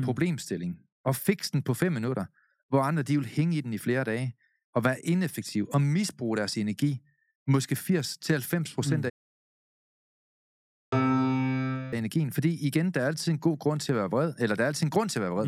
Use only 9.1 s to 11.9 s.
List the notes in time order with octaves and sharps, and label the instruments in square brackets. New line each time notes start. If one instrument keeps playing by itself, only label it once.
[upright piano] C3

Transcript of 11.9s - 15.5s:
af energien, fordi igen, der er altid en god grund til at være vred, eller der er altid en grund til at være vred, Mm.